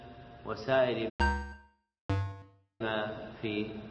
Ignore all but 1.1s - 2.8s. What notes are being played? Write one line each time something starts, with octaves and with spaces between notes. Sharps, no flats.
C#2 A#5 G6
G2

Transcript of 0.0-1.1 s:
وسائر